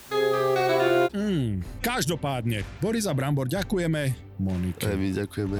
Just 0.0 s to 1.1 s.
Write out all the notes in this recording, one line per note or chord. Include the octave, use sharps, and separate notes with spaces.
C3 G#4
G4
F#4
E4
F4